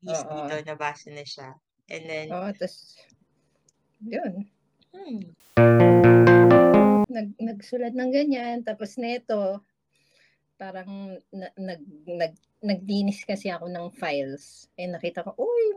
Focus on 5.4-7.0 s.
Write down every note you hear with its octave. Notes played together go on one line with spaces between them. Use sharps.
A#2 D5
F3
A#2
F3 C5
C4 D5
G#3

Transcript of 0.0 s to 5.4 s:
least Oo. dito nabasa na siya. And then, Oo, tapos, yun, hmm,